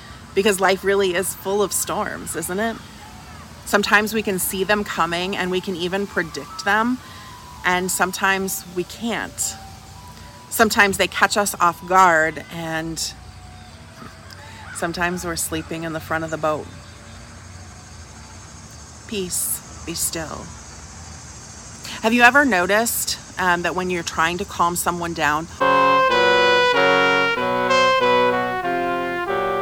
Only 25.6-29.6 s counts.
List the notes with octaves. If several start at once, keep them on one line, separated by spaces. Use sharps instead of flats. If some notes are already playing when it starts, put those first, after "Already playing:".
Already playing: C#3 F#3 C5
A#2 F#3 B4
C#3 F#3 A#4
B2 F#3 B4
C5
B2 F#3 B4
F#4
C3 F3 F4
A#2 F#3 G4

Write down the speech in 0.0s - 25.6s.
Because life really is full of storms, isn't it? Sometimes we can see them coming and we can even predict them, and sometimes we can't. Sometimes they catch us off guard, and sometimes we're sleeping in the front of the boat. Peace, be still. Have you ever noticed um, that when you're trying to calm someone down,